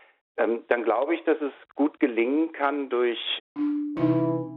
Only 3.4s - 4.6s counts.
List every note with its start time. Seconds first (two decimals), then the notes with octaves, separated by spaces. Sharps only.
3.56 D4
3.97 C3 E3 D#4